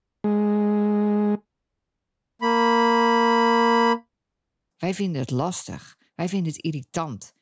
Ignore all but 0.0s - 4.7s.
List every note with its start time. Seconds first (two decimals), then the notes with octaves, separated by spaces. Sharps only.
0.24 G#3
2.42 A#3 B5